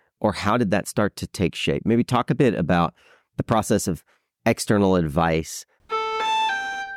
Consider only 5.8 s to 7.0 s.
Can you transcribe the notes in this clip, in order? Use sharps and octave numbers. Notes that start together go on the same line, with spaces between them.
A4
A5
G5